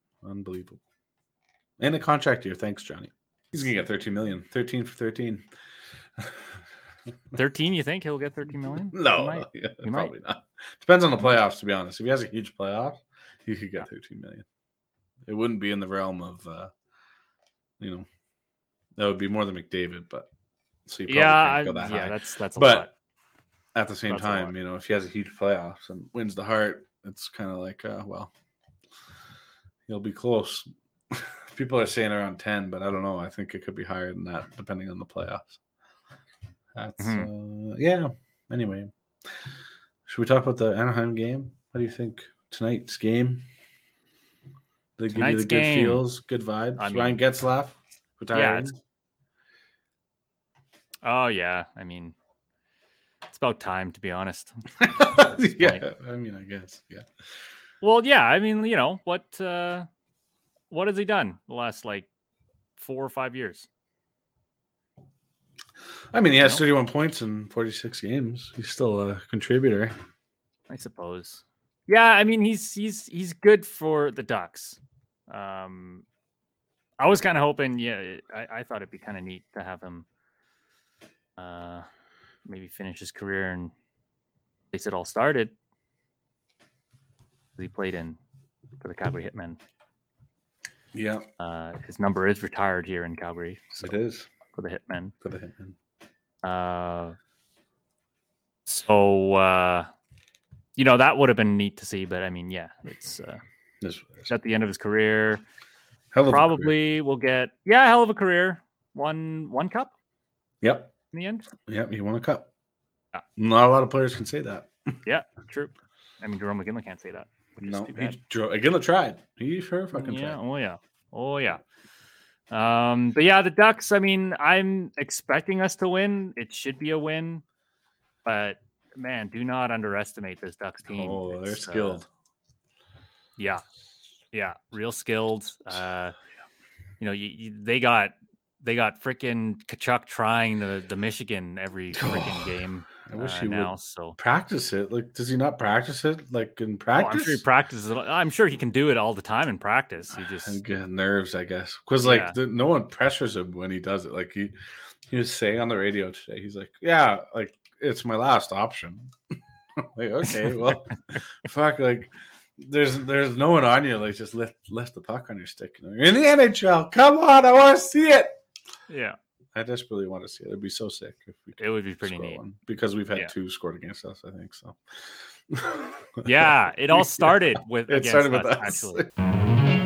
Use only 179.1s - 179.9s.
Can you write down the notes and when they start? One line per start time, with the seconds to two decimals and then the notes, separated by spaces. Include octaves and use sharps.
179.18 F#2
179.33 G#2
179.47 A#2
179.57 C#3
179.66 F#3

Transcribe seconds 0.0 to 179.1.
unbelievable. And a contract year, thanks, Johnny. He's gonna get 13 million, 13 for 13. Thirteen. You think he'll get thirteen million? He no, might. yeah, He might. probably not. Depends on the playoffs, to be honest. If he has a huge playoff, he could get 13 million. It wouldn't be in the realm of, uh, you know, that would be more than McDavid, but so Yeah, I, go that yeah. That's that's a But lot. At the same that's time, you know, if he has a huge playoffs and wins the heart, it's kind of like, uh, well, he'll be close. People are saying around 10, but I don't know. I think it could be higher than that, depending on the playoffs. That's, Mm-hmm. uh, yeah. Anyway, should we talk about the Anaheim game? What do you think? Tonight's game? They give you the good game, feels, good vibes. I mean- Ryan Getzlaf retiring. Yeah, it's- Oh yeah. I mean, it's about time to be honest. yeah, I mean, I guess, yeah. Well, yeah. I mean, you know what? uh What has he done the last like four or five years? I mean, he has 31 points in 46 games. He's still a contributor. I suppose. Yeah, I mean he's he's he's good for the Ducks. Um I was kind of hoping, yeah, I, I thought it'd be kind of neat to have him uh maybe finish his career and place it all started. He played in for the Calgary Hitmen. Yeah, Uh, his number is retired here in Calgary so it is for the Hitmen. for the Hitman. Uh, so uh, you know that would have been neat to see, but I mean, yeah, it's uh, This it's at the end of his career. hell of a career. Probably will get yeah, hell of a career. One one cup Yep, in the end. yep. He won a cup. Yeah. Not a lot of players can say that. Yeah, true. I mean, Jarome Iginla can't say that. No, he drove. Again, tried. He sure fucking yeah, tried. oh yeah, oh yeah. Um, but yeah, the Ducks. I mean, I'm expecting us to win. It should be a win, but man, do not underestimate this Ducks team. Oh, they're It's, uh, skilled. yeah, yeah, real skilled. Uh, you know, you, you, they got they got freaking Tkachuk trying the the Michigan every freaking game. I wish uh, he now. would So practice it. Like, does he not practice it? Like in Oh, practice? I'm sure he practices. it. I'm sure he can do it all the time in practice. He just Again, nerves, I guess, because like Yeah. the, no one pressures him when he does it. Like he, he was saying on the radio today, he's like, "Yeah, like it's my last option." like, okay, well, fuck, like there's there's no one on you. Like just lift lift the puck on your stick. You know? In the NHL. Come on, I want to see it. yeah, I desperately want to see it. It'd be so sick if we it would be pretty neat. one because we've had Yeah. two scored against us. I think so. Yeah, it all started with It started with us, us. actually.